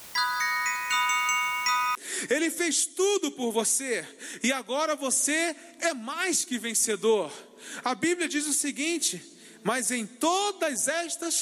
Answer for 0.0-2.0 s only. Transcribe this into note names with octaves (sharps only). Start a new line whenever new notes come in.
B5 D#6 F#6 G#6 B6
A#6 C#7
B6 D#7
B5 D#6 F#6 C#7 F7
C#7 F7
C#7 F7
B5 D#6 F#6 B6 D#7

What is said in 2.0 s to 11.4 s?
Ele fez tudo por você e agora você é mais que vencedor. A Bíblia diz o seguinte: mas em todas estas